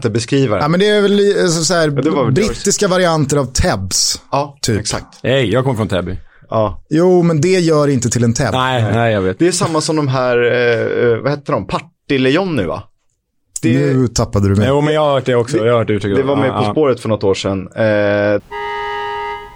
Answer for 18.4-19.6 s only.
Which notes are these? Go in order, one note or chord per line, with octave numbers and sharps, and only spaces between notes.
G#4 A#5 B5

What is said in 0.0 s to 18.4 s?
inte beskriva det. Ja, men det är väl eh, så, så här, det väl brittiska varianter av Tebs. Ja, typ. exakt. Hej, jag kommer från Täby. Ja. Jo, men det gör inte till en Teb. Nej, nej, jag vet. Det är samma som de här, eh, eh, vad heter de, Partille-Jonny va? Det, Nu tappade du mig. Jo, men jag har hört det också. Jag har hört det var med Ja, På ja. spåret för något år sedan. Eh,